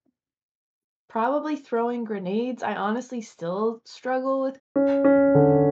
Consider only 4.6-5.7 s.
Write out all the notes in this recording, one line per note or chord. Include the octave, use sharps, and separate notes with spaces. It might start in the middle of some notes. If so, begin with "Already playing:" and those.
C#4
C#4
D3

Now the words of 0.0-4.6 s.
Probably throwing grenades. I honestly still struggle with Yeah.